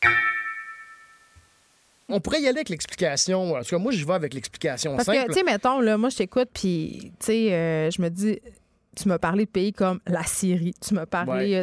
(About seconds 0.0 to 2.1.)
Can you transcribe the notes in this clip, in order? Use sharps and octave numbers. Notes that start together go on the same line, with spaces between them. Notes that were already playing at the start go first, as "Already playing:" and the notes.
E6 G6 A6 A#6 C#7 D7